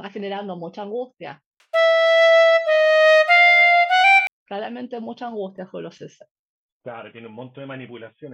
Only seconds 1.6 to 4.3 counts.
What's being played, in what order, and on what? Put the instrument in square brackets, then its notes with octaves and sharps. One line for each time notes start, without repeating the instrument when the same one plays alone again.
[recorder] E5
D#5
F5
F#5
G5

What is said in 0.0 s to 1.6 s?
va generando mucha angustia,